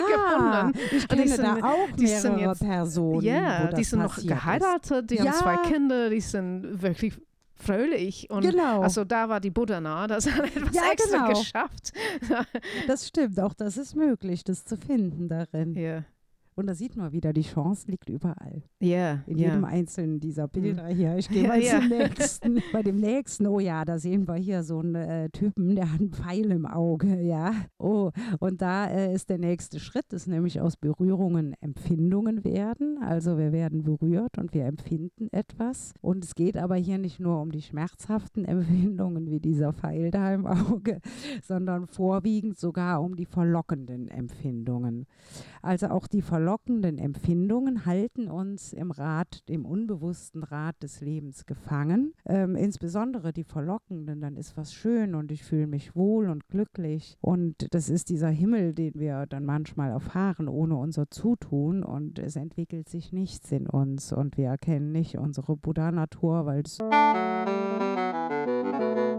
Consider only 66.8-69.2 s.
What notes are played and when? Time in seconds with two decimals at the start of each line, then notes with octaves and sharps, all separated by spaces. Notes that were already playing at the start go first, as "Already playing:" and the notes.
Already playing: A3
66.92 D4
67.13 F#3
67.46 G3
67.71 A3
67.79 G3 B3
67.96 F#3
68.12 E3 B3
68.29 D3
68.46 B2 B3
68.63 G2
68.72 C#3
68.79 B2 A3
68.95 B2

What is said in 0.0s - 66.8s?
gefunden. Ich kenne sind- da auch die sind mehrere jetzt- Personen, Ja, das die sind noch geheiratet, die haben Ja. zwei Kinder, die sind wirklich fröhlich und Genau. also da war die Buddha nah, das hat etwas Ja, extra genau. geschafft. Das stimmt, auch das ist möglich, das zu finden darin. Ja, Und da sieht man wieder, die Chance liegt überall. ja, In ja. jedem einzelnen dieser Bilder hier. Ich gehe Ja, mal ja. zum nächsten. Bei dem nächsten, oh ja, da sehen wir hier so einen äh, Typen, der hat einen Pfeil im Auge, ja. Oh, und da äh, ist der nächste Schritt, dass nämlich aus Berührungen Empfindungen werden. Also wir werden berührt und wir empfinden etwas. Und es geht aber hier nicht nur um die schmerzhaften Empfindungen wie dieser Pfeil da im Auge, sondern vorwiegend sogar um die verlockenden Empfindungen. Also auch die verlockenden Empfindungen halten uns im Rad, im unbewussten Rad des Lebens gefangen. Ähm, insbesondere die verlockenden, dann ist was schön und ich fühle mich wohl und glücklich. Und das ist dieser Himmel, den wir dann manchmal erfahren, ohne unser Zutun. Und es entwickelt sich nichts in uns und wir erkennen nicht unsere Buddha-Natur, weil es